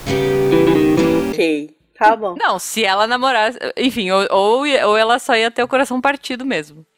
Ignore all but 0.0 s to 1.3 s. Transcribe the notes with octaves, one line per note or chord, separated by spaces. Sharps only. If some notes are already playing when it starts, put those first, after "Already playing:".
C#3 G3 B3 D#4 G4
E3
E3
D#3
E3 G3 A#3 C#4 G4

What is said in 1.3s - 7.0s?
ok, tá bom. Não, se ela namorasse. Enfim, ou, ou, ou ela só ia ter o coração partido mesmo.